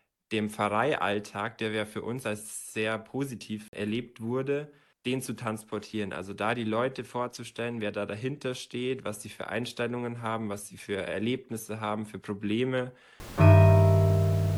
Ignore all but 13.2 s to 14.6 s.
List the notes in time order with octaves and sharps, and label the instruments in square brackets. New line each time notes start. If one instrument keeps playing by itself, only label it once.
[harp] G2 D#3 A#4 E5 D#7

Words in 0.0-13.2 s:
dem Pfarreialltag, der ja für uns als sehr positiv erlebt wurde, den zu transportieren. Also da die Leute vorzustellen, wer da dahinter steht, was sie für Einstellungen haben, was sie für Erlebnisse haben, für Probleme